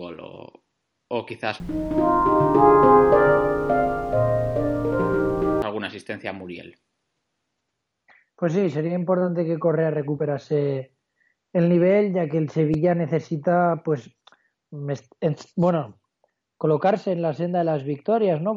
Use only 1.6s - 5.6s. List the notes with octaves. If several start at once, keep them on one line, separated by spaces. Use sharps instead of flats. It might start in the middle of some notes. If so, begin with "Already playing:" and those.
Already playing: F3
D#4
D#4
C4 F4
D#4 G4
D3
F4 G#4
C4 G#4 C5
A#4 D5
D3
C4 D5 F5
A#2 C5 D#5
D4 A#4 D5
A#4
C5
F3 G4 A#4
D#4 G4
D#4 G4